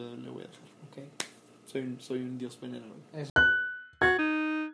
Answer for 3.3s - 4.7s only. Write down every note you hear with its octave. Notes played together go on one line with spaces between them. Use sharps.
F#6
F#4 G#6
D#4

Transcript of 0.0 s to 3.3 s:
le, le voy a dejar. Soy un, soy un dios venerable. Es